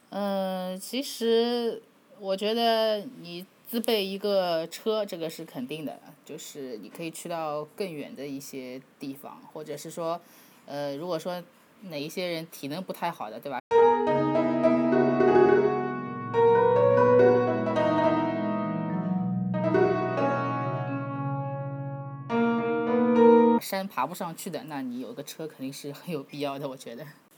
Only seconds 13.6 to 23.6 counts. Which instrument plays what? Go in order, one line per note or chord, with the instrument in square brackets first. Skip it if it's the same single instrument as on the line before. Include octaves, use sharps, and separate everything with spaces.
[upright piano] A#4
[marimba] B3 [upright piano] G#4
[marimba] C#3 [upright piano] D#4
[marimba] B3 [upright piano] E4
[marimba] B3 [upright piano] E4
[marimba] C#3 [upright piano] F#4
[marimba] G#3 [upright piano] F#4
[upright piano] G#4
F#4
[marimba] B3 [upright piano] F#4
[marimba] F#3
A#2
[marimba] F#3 [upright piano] A#4
[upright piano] B4
[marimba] A#2
[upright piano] C#5
[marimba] B3
[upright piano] B4
[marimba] B3 [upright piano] F#4
[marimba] G#3 [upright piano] E4
[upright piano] E4
[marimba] E3 [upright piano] D#4
[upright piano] D#4
[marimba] B3 [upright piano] E4
[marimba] G#3
E3
F#3
B2
F#3
[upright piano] D#4
E4
[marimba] C#4 [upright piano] F#4
[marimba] B2
[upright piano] C#4
[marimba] B2
C#3
C#4
C#3
C#4
C#3
C#3
[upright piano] A#3 [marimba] D#4
[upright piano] A#3 [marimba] D#4
[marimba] A#3 [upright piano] B3
[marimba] D#4 [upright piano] A#4